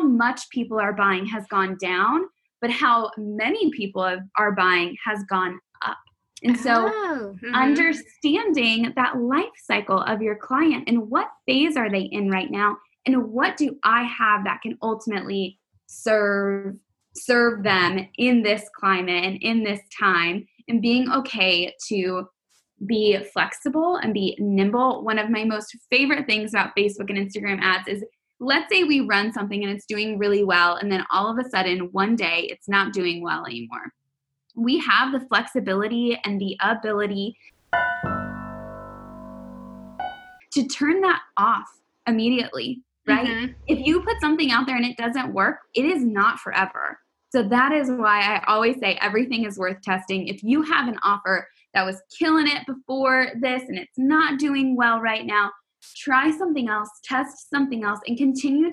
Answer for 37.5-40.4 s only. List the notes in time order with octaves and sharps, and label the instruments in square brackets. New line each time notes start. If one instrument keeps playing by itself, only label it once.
[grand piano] F5 B5 F#6 A6
G1 E6
F#5